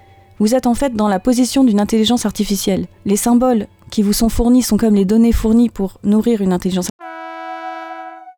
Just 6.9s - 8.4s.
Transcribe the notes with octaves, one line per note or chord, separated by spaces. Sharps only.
E4 F#5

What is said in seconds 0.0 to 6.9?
Vous êtes en fait dans la position d'une intelligence artificielle. Les symboles qui vous sont fournis sont comme les données fournies pour nourrir une intelligence